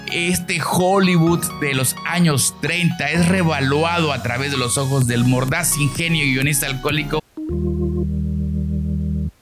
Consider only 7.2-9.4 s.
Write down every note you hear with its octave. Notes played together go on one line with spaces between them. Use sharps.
D#4
D#2 D#3 G3 F4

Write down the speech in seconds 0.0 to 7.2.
este Hollywood de los años 30 es revaluado a través de los ojos del mordaz ingenio guionista alcohólico.